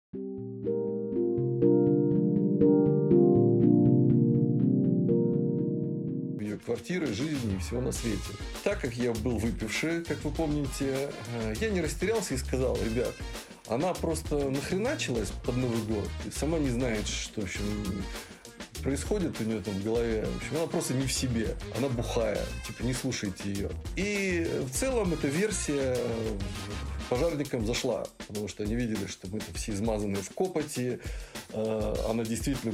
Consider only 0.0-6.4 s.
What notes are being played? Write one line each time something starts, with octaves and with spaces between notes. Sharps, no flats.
G3 C4 G4
A#2
G#3 D#4 G4 A#4
G#3
C4 F4
C3
G3 D4 F4 A#4
D3
F3 G#3
G3
D4 G4 A#4
D3
G3 C4 F4
A#2
F3 A#3 D4
C3
D#3 A#3
D3
G3 C4
F3
A#3 F4 A#4
D3
G#3 D#4
D3
F3 C4 D#4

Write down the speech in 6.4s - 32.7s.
ее квартиры, жизни и всего на свете. Так как я был выпивший, как вы помните, э, я не растерялся и сказал, ребят, она просто нахреначилась под Новый год и сама не знает, что, в общем, происходит у нее там в голове. В общем, она просто не в себе. Она бухая. Типа, не слушайте ее. И в целом эта версия э, пожарникам зашла, потому что они видели, что мы все измазанные в копоти, э, она действительно